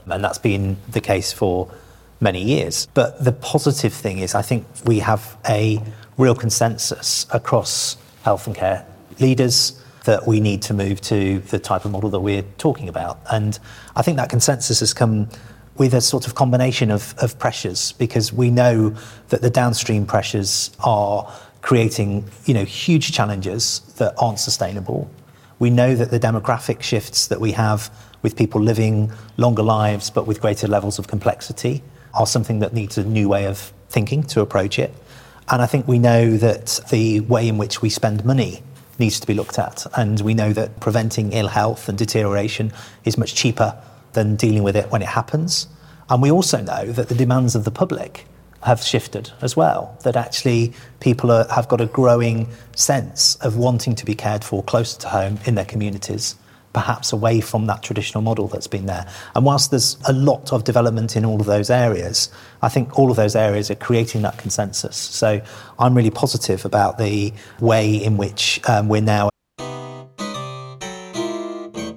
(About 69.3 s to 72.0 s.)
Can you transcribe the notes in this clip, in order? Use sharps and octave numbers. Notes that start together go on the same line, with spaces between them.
C3 B3 D#4
G#3 C#4 D#4 G#4 B4 D#5
C3 D5 D#6
F#3 A4 G5 A#5 B5
G#3 E4 F4 G4 A#4
A1 E2 G5 C#6